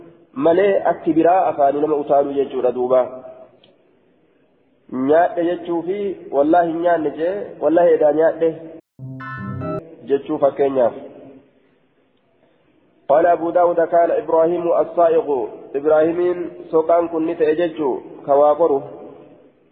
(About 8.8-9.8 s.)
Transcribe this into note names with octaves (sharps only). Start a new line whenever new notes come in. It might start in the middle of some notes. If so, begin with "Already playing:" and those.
C3
C6 E6 F#6 A6
G2 B2
C3
E3 D4 G4 D#5 E6